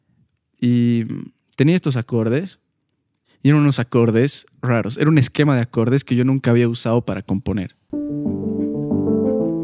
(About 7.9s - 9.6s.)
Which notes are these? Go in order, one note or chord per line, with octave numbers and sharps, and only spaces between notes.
D4
D3
G2
A3
D4
D3
G2
A3
C4
E3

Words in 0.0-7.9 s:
Y mm, tenía estos acordes. Y eran unos acordes raros. Era un esquema de acordes que yo nunca había usado para componer.